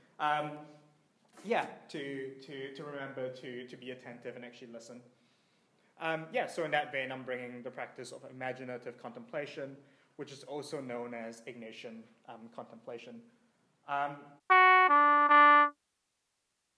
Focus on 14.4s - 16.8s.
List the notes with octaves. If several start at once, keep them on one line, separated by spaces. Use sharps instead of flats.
F#4
D4
D4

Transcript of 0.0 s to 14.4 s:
Um, yeah, to, to, to remember to, to be attentive and actually listen. Um, yeah, so in that vein, I'm bringing the practice of imaginative contemplation, which is also known as Ignatian um, contemplation. Um,